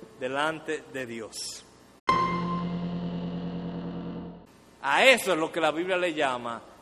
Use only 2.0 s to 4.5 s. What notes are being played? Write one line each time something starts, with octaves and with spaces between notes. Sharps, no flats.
E1 F3 C6